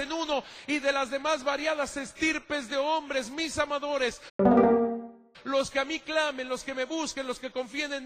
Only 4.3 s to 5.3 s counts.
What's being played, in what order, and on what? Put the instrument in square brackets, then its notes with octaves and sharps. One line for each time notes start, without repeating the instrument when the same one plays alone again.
[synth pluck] G3
B3
A#3
G4
A#3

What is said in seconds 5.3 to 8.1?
los que a mí clamen, los que me busquen, los que confíen en